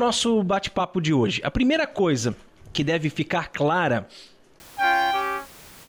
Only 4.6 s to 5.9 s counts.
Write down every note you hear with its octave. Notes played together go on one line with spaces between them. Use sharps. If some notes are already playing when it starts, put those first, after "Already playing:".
C#4 F4 G5
C#4 G4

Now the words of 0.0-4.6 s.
nosso bate-papo de hoje, a primeira coisa que deve ficar clara